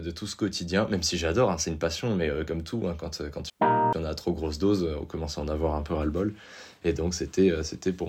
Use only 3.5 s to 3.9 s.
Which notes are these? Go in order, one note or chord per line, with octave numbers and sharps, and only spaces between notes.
B1 A#2 G3 A#3 D#4